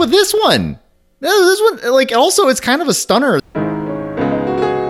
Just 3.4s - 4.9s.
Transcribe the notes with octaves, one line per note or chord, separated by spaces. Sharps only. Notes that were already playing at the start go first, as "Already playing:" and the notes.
G#1 G#2 D#3 G#3 E4
C#4
C#2 C#3 G#3 B3
D#4
F#4
F#4
G#4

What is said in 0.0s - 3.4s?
with this one? No, this one, like, also, it's kind of a stunner